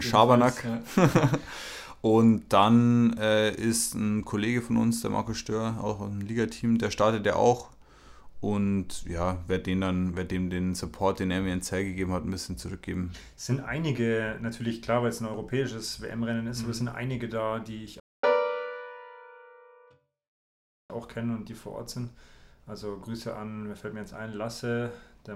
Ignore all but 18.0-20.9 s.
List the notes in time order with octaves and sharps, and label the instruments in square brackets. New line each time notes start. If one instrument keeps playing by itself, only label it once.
[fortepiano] A#4 B4 D5